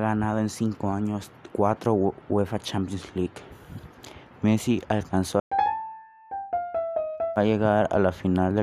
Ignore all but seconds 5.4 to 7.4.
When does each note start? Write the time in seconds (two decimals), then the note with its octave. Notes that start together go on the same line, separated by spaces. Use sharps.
5.51 G5
5.59 G#5
5.66 A5
6.31 G5
6.53 F5
6.74 E5
6.96 D#5
7.20 E5